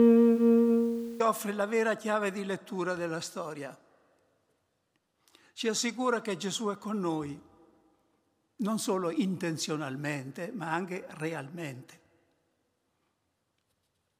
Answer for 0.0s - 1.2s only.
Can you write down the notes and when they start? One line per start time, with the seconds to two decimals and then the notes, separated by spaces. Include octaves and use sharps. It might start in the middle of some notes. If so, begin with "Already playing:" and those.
Already playing: A#3
0.37 A#3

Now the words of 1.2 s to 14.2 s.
offre la vera chiave di lettura della storia. Ci assicura che Gesù è con noi, non solo intenzionalmente, ma anche realmente.